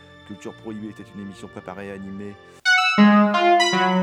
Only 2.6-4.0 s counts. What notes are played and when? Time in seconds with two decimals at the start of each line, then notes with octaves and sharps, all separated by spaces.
2.65 F#5
2.78 E6
2.98 G#3
3.34 F4
3.60 B5
3.73 F#3